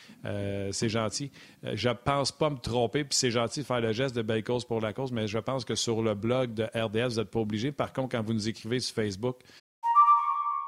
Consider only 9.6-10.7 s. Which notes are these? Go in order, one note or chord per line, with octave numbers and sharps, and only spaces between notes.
A#5
D6
D6
C#6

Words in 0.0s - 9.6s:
c'est gentil. je pense pas me tromper, puis c'est gentil de faire le geste de belle cause pour la cause, mais je pense que sur le blog de RDS, vous n'êtes pas obligé. Par contre, quand vous nous écrivez sur Facebook,